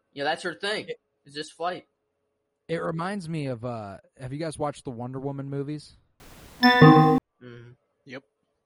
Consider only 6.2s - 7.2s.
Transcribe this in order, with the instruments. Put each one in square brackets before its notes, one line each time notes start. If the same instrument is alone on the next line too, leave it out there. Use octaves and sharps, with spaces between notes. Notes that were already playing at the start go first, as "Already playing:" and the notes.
[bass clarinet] B3 [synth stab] A6
[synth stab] D#3 [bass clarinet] C4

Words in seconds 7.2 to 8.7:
Mhm. Yep.